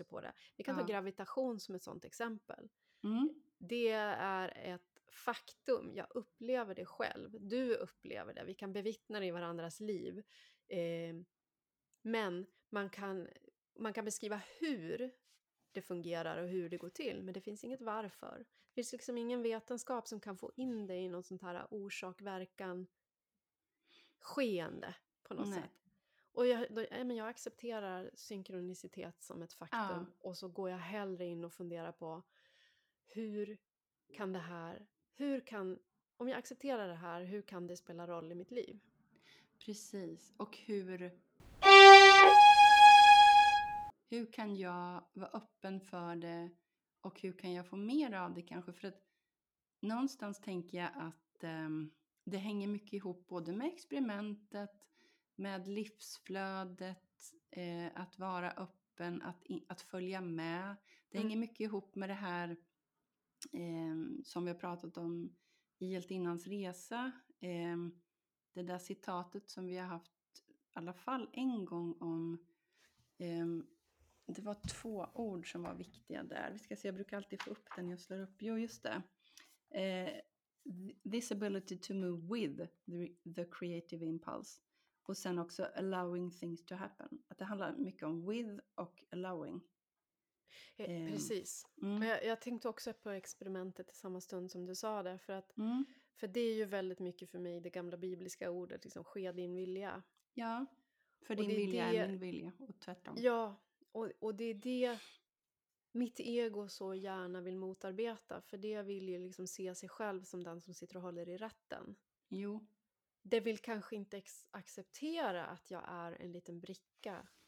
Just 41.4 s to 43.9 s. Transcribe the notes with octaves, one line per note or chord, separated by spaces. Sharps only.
G4
G#5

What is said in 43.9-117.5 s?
hur kan jag vara öppen för det och hur kan jag få mer av det kanske? För att någonstans tänker jag att ehm, det hänger mycket ihop både med experimentet, med livsflödet, eh, att vara öppen, att, i- att följa med. Det Mm. hänger mycket ihop med det här ehm, som vi har pratat om i Hjältinnans resa. ehm, det där citatet som vi har haft alla fall en gång om... det var två ord som var viktiga där. Vi ska se, jag brukar alltid få upp den jag slår upp. Jo, just det. Eh, this ability to move with the, the creative impulse. Och sen också allowing things to happen. Att det handlar mycket om with och allowing. Eh, Ehm, Precis. Mm. Och jag, jag tänkte också på experimentet i samma stund som du sa det. För, att, Mm. för det är ju väldigt mycket för mig det gamla bibliska ordet, liksom ske din vilja. Ja, för din vilja det- är min vilja och tvärtom. Ja, och, och det är det mitt ego så gärna vill motarbeta. För det vill ju liksom se sig själv som den som sitter och håller i rätten. Jo, Det vill kanske inte acceptera att jag är en liten bricka